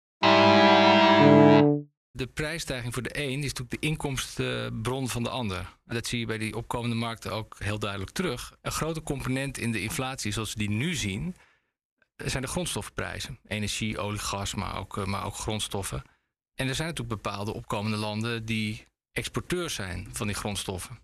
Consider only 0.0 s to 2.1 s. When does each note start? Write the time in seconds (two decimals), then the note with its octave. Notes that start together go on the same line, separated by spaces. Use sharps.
0.23 G#2 G3 E4
1.20 D3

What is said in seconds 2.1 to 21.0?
De prijsstijging voor de een is natuurlijk de inkomstenbron van de ander. Dat zie je bij die opkomende markten ook heel duidelijk terug. Een grote component in de inflatie, zoals we die nu zien, zijn de grondstoffenprijzen. Energie, olie, gas, maar ook, eh, maar ook grondstoffen. En er zijn natuurlijk bepaalde opkomende landen die exporteurs zijn van die grondstoffen.